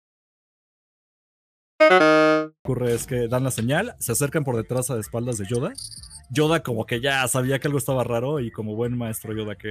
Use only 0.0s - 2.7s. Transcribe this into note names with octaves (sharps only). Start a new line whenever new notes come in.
D#4
F#3
D#3